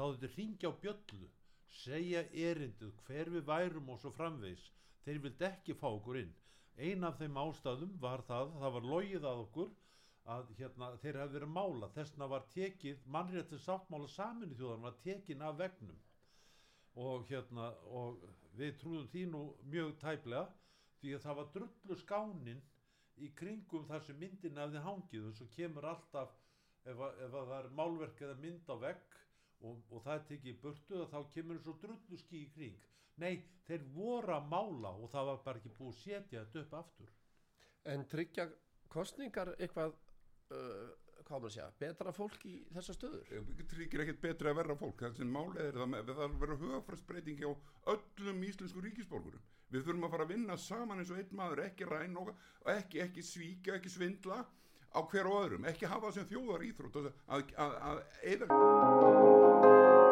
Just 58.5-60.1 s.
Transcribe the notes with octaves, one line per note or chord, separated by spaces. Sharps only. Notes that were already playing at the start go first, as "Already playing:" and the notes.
Already playing: C#3 D#4
G#3
C3
D#3 G#3
C#3
F3 G#3
C3 G#4 C5
F#3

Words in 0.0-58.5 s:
þetta ringja á bjöllu segja erindið hver við værum og svo framvegs þeir vildi ekki fá okkur inn. Ein af þeim ástæðum var það það var logið að okkur að hérna, þeir hafi verið mála. Þessna var tekið, mannréttin sáttmála saminu þjóðan var tekin af vegnum og hérna og við trúðum því nú mjög tæplega því að það var drullu skánin í kringum þar sem myndin hefði hangið. Og svo kemur alltaf ef, að, ef að það er málverk eða mynd á vegg og, og það er tekið í burtu þá kemur svo drullu skí í kring. Nei, þeir voru að mála og það var bara ekki búið að setja þetta upp aftur. En tryggja kostningar eitthvað hvað maður að segja, betra fólk í þessar stöður? Tryggir ekkert betra að verra fólk. Það sem málið er það með það að vera hugafræðsbreytingi á öllum íslensku ríkisborgurum. Við þurfum að fara að vinna saman eins og einn maður ekki ræn og ekki, ekki svíka, ekki svindla á hver og öðrum, ekki hafa sem þjóðar íþrótt að, að, að, að eða